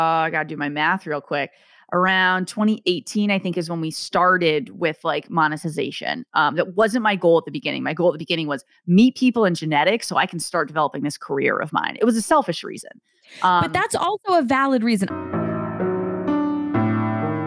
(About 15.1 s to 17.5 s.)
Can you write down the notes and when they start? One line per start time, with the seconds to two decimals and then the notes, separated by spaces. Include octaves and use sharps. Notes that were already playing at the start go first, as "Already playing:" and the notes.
Already playing: F#2 D#4
15.33 A1
15.80 F#3
16.27 D4
16.74 A2
17.22 D#3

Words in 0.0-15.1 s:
I gotta do my math real quick. Around 2018, I think is when we started with like monetization. Um, that wasn't my goal at the beginning. My goal at the beginning was meet people in genetics so I can start developing this career of mine. It was a selfish reason. Um, but that's also a valid reason.